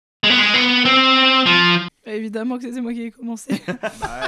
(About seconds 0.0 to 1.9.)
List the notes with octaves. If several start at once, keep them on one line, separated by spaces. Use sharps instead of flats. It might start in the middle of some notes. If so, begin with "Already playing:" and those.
G#3
B3
G#3
B3
C4
F3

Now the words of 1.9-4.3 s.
Évidemment que c'est moi qui ai commencé.